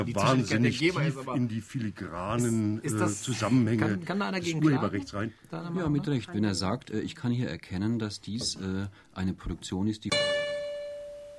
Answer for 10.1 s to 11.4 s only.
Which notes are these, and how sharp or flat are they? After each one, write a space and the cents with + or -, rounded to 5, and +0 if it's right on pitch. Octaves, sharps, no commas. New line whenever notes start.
D5 -15